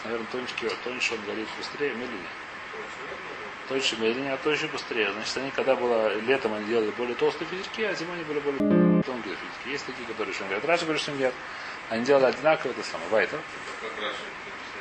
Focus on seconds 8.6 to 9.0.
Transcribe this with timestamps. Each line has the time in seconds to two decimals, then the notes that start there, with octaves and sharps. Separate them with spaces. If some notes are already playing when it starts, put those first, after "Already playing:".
Already playing: G#3 D4
8.70 F3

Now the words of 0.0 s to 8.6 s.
Наверное, тончики, тоньше он горит быстрее, медленнее. Тоньше медленнее, а тоньше быстрее. Значит, они, когда было летом, они делали более толстые физики, а зимой они были более